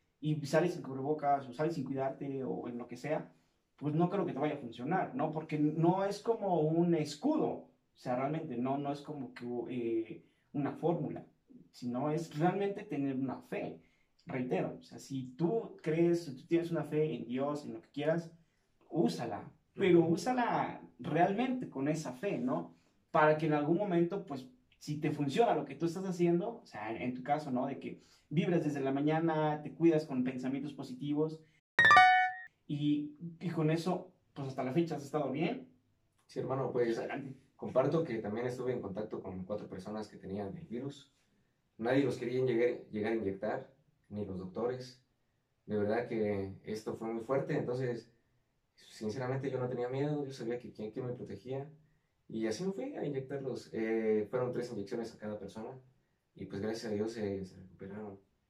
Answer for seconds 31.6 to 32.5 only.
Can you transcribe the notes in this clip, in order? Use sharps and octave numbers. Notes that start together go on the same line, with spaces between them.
A#6
A6
D6
F#5